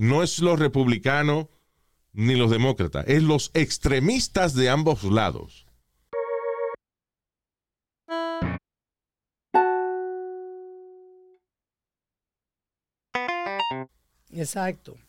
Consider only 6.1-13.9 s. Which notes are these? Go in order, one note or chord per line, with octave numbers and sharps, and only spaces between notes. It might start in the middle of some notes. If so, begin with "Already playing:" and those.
A#4 C#5
E4
F2 A#2 C#3
F#4 A5
B3
F4
G3
A#5
C3